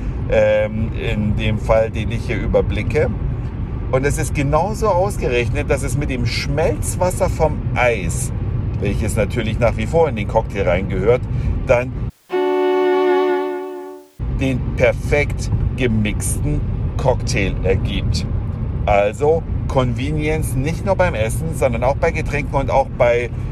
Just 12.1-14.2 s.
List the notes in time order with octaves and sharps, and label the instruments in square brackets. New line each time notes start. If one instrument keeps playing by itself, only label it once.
[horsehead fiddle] D4 F#4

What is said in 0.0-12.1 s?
ähm, in dem Fall, den ich hier überblicke. Und es ist genauso ausgerechnet, dass es mit dem Schmelzwasser vom Eis, welches natürlich nach wie vor in den Cocktail reingehört, dann